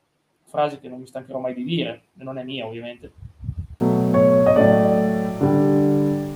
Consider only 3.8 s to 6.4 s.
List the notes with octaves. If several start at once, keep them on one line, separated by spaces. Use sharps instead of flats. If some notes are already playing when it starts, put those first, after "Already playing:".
Already playing: B2 F#3 A3
C#5
D#5
A2 F#3 A3 D5
D3 G3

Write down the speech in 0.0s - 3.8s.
Frase che non mi stancherò mai di dire, non è mia ovviamente.